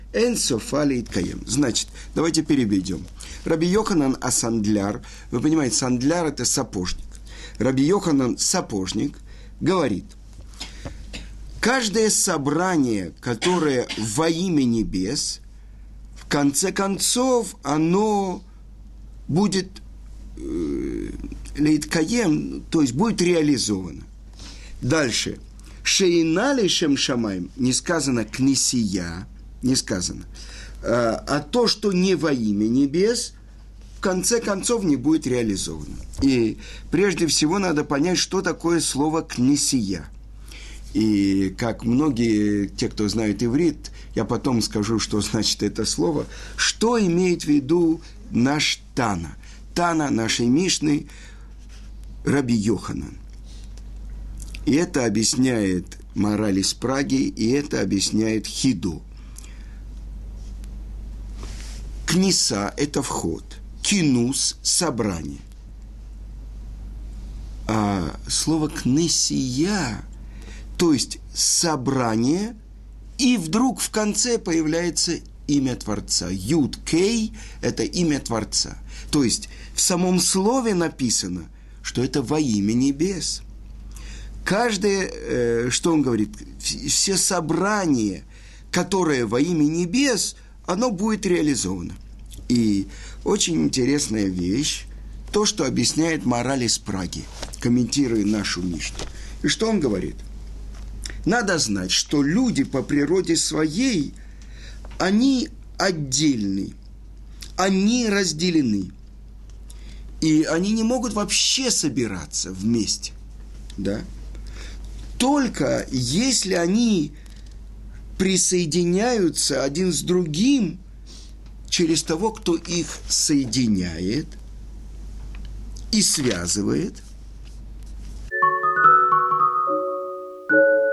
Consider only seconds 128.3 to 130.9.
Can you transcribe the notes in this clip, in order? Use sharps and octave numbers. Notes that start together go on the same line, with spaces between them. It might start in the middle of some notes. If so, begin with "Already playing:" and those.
Already playing: F#4 A4 C#5 A6
C#6
D#6
F#6
F#4 B4 E6
C#6
C#6
D#6
D#4 F#4 C#5
D#4 A4 C#5 F#6